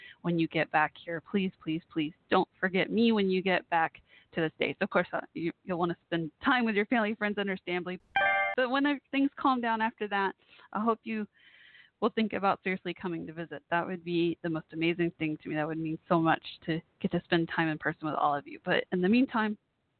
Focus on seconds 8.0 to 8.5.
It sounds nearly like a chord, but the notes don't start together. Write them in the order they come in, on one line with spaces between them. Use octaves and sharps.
G5 D5 F5